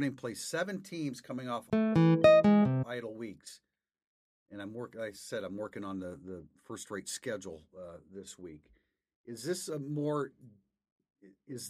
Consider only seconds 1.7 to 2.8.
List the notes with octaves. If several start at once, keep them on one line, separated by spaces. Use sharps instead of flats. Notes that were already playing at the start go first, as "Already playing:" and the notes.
A3
E3
D#5
G#3
C3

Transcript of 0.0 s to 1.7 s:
Dame plays seven teams coming off